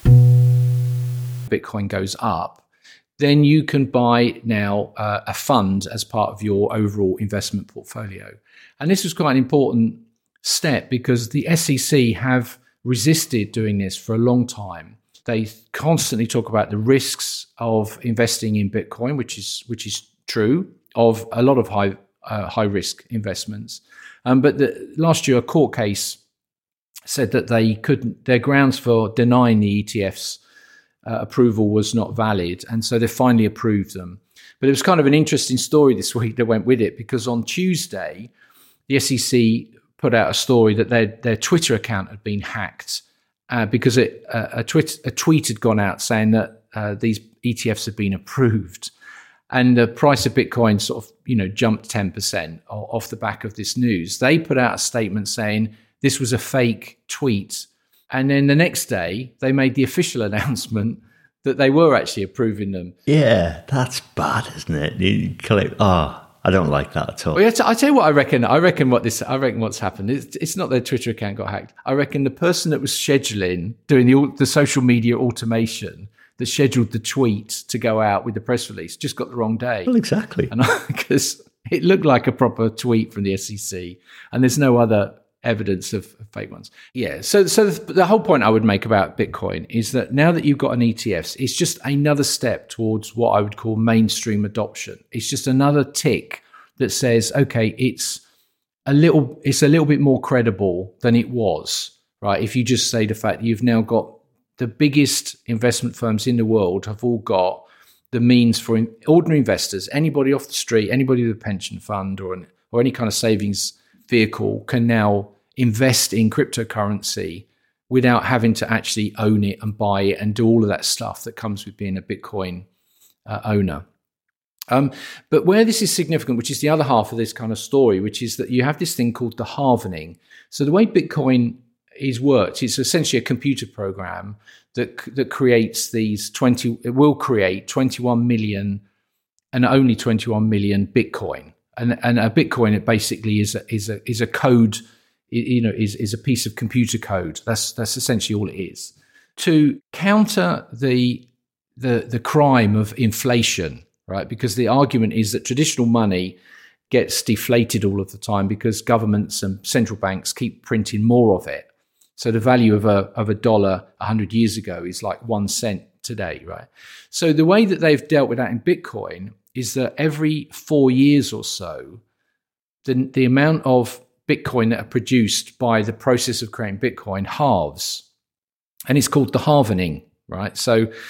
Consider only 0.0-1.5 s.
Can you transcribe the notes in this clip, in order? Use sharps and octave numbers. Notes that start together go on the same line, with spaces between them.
B2